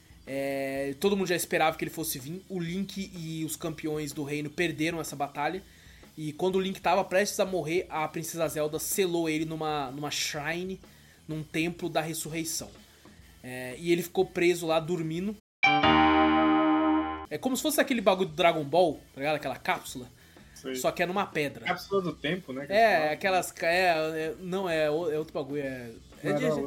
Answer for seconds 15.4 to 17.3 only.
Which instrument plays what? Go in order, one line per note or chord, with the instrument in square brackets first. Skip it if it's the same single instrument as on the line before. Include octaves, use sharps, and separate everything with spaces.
[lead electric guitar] D3 G5
[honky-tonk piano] D#2 [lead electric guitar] D#4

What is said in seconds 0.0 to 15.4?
É, todo mundo já esperava que ele fosse vir. O Link e os campeões do reino perderam essa batalha. E quando o Link estava prestes a morrer, a Princesa Zelda selou ele numa, numa shrine, num templo da ressurreição. É, e ele ficou preso lá dormindo.